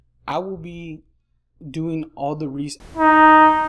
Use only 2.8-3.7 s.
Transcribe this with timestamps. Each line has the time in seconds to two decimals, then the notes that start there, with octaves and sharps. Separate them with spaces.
2.97 D#4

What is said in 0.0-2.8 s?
I will be doing all the